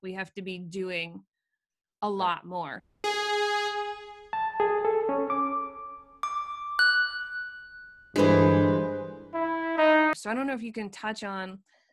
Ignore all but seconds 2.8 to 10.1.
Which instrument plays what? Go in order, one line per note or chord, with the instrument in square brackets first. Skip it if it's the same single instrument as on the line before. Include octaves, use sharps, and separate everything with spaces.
[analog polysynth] G#4
[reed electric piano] A5
G#4
A4
C#4
D6
[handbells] D6
F#6
[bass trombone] G2 [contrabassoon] D3 [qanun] E3 G#3 [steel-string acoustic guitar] G#4 B4 C5
[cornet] E4
D#4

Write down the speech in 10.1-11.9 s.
So i don't know if you can touch on